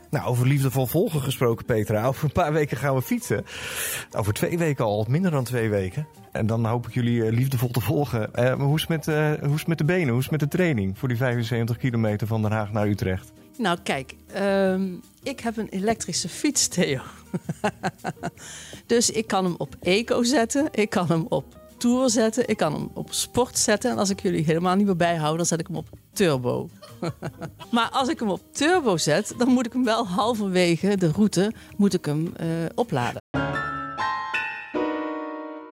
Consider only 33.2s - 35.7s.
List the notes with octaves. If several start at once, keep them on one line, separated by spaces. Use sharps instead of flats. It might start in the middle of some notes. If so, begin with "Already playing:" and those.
D2 C#4 F6 G6
E6 A6
G#5 A5 C6 G6 A#6
F#6 A6 A#6 D#7 E7
D4 D#4 F#4 A#4 B4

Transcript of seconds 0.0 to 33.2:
Nou, over liefdevol volgen gesproken, Petra. Over een paar weken gaan we fietsen. Over twee weken al, minder dan twee weken. En dan hoop ik jullie uh, liefdevol te volgen. Uh, maar hoe is, met, uh, hoe is het met de benen? Hoe is het met de training voor die 75 kilometer van Den Haag naar Utrecht? Nou, kijk, um, ik heb een elektrische fiets, Theo. dus ik kan hem op eco zetten. Ik kan hem op tour zetten. Ik kan hem op sport zetten. En als ik jullie helemaal niet meer bijhoud, dan zet ik hem op turbo. maar als ik hem op turbo zet, dan moet ik hem wel halverwege de route moet ik hem, uh, opladen.